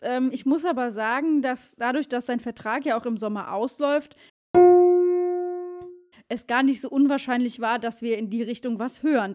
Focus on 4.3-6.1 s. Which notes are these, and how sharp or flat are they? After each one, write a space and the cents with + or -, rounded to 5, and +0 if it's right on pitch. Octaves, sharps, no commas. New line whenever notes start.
F4 +35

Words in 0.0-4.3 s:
Ähm, ich muss aber sagen, dass dadurch, dass sein Vertrag ja auch im Sommer ausläuft,